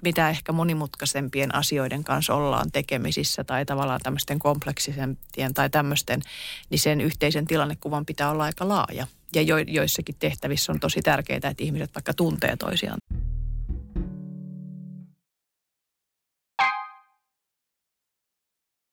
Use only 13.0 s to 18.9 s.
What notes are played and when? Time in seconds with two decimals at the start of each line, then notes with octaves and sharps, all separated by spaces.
13.11 D#1 A#2
13.69 E3 G#3
13.96 D3 F#3
16.59 G5 G#5 C6 D#6 C7